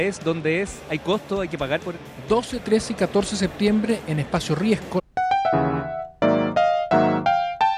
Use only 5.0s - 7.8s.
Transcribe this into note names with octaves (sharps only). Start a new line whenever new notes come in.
F#5
G5
E5 F#5
D#2 C#3 E3
G#2 D#3 F#3 A#3 D5 E5
D#5 F5
G#2 D#3 F#3 A#3 E5 F#5
F5 G5
G5 A5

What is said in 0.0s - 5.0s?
es, dónde es, hay costo, hay que pagar por... 12, 13 y 14 de septiembre en Espacio Riesgo.